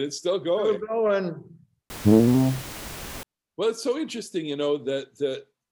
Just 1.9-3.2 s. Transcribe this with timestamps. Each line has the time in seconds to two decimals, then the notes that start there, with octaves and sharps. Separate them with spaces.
2.05 G#2
2.12 A2
2.19 A#2
2.27 B2
2.34 C3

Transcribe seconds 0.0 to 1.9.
It's still Still going. going.